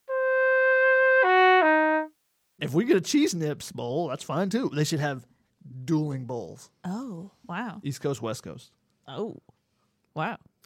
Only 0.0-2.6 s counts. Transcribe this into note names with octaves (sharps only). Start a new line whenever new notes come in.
C5
F#4
D#4